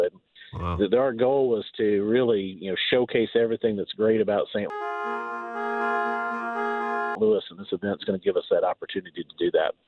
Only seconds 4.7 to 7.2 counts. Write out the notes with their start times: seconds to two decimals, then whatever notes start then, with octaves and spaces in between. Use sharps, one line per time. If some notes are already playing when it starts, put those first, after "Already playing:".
Already playing: G#4
4.80 F4
5.05 A#3
5.30 A#3
5.55 G#4
5.80 F4
6.05 A#3
6.30 A#3
6.55 G#4
6.80 F4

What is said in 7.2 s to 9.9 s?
Louis, and this event's going to give us that opportunity to do that.